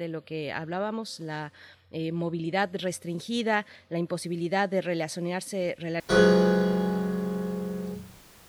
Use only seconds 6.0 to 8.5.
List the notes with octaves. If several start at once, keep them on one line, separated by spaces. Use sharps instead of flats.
C#2 F#2 C3 F3 G#4 B4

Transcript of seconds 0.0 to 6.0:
de lo que hablábamos, la eh, movilidad restringida, la imposibilidad de relacionarse,